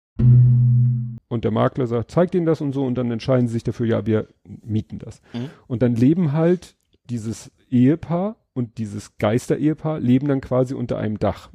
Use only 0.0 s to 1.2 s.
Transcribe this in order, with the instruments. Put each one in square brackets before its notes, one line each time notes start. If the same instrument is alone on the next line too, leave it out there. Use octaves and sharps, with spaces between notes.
[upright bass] B2 A3